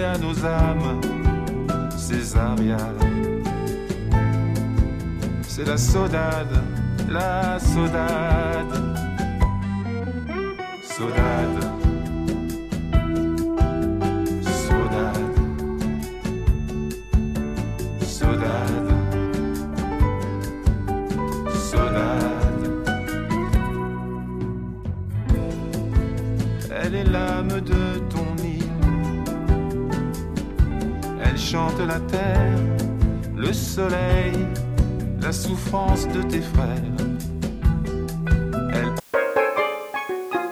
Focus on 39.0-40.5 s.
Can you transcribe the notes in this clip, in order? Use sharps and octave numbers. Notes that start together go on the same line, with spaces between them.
A#4 C5 C#5 D#5
A4 C5 C#5 G5 G#5
G#4 D5 C6 D6
G#5 C#6
F#4
F4 G#5 D#6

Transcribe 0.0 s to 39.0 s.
à nos âmes, Césaria c'est la saudade, la saudade, saudade, est l'âme de ton île, elle chante la terre, le soleil la souffrance de tes frères. Elle